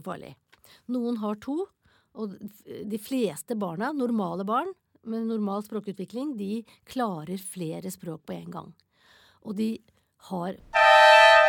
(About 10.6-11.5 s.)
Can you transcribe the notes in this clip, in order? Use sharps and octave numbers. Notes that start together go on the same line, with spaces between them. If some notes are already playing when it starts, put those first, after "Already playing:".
D#5 E5 G5 A5